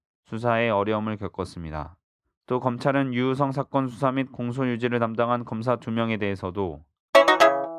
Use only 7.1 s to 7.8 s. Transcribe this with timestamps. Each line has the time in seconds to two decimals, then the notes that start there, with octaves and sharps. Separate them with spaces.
7.15 E3 C#4 E4
7.28 D#4 F#4
7.40 C#3 E4 G#4